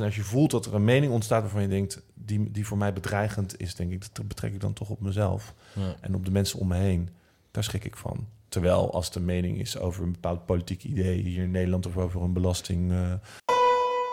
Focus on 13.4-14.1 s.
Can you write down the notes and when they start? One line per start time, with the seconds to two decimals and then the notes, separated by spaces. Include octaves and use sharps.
13.49 B4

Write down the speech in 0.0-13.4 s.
En als je voelt dat er een mening ontstaat waarvan je denkt, die, die voor mij bedreigend is, denk ik, dat betrek ik dan toch op mezelf en op de mensen om me heen. Daar schrik ik van. Terwijl als de mening is over een bepaald politiek idee hier in Nederland of over een belasting, eh,